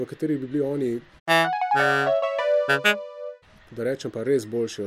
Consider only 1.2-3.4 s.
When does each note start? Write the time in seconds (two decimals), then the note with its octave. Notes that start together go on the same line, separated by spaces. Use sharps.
1.29 E3
1.44 F#5
1.53 G#5
1.61 F#5
1.71 G#5
1.76 C#3 D5 F#5
2.06 C#5 E5
2.22 C#5 E5
2.39 B4 D5
2.69 C#3
2.85 G#3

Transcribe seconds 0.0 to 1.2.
v katerih bi bili oni,